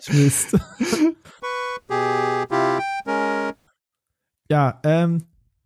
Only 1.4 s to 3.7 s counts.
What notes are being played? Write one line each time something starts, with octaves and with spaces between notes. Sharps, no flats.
B4 C#6
B2 G4 G#4
C3 E4 F4 G4
G5
G#3 C#4 A#4